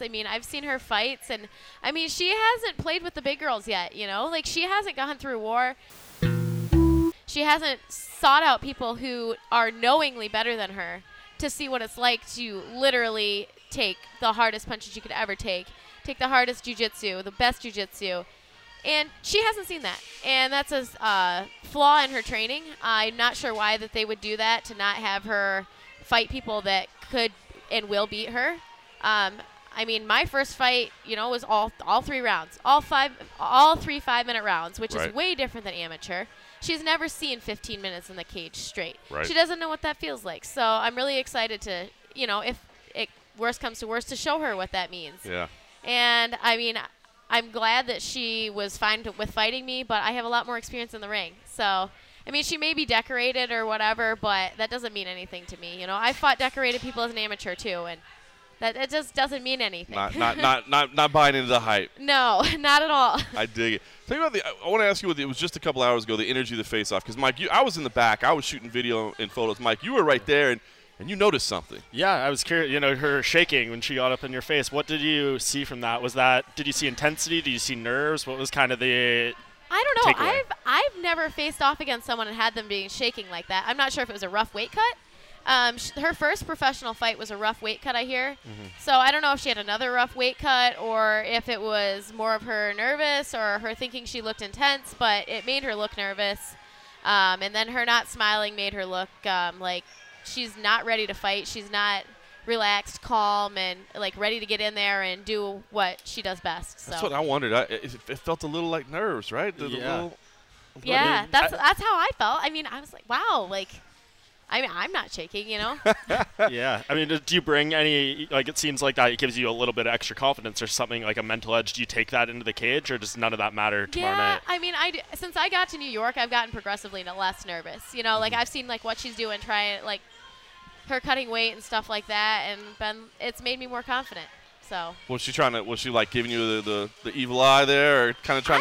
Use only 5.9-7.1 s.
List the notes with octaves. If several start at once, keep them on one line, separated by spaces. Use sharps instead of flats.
A#2 E3
C#2 E4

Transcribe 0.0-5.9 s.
I mean, I've seen her fights, and I mean, she hasn't played with the big girls yet. You know, like she hasn't gone through war.